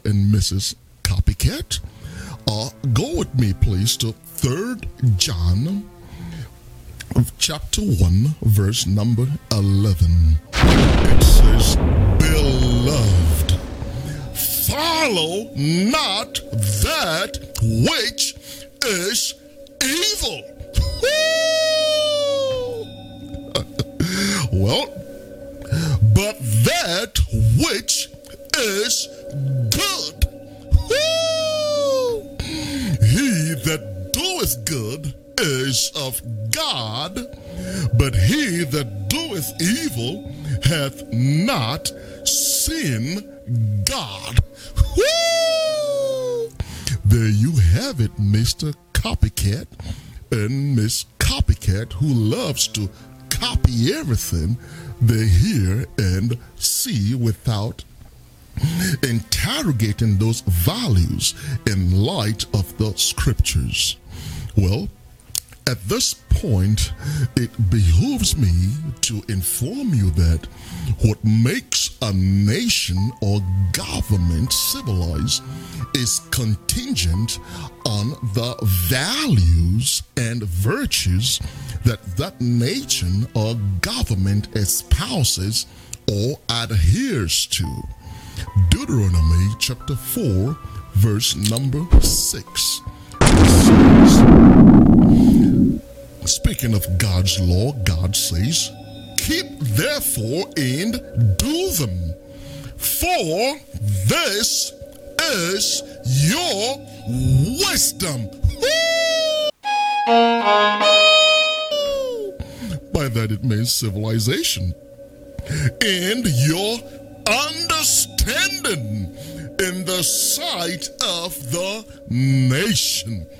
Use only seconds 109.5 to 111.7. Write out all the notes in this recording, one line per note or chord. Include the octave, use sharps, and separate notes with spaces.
G#5
A#3
G#3
D#5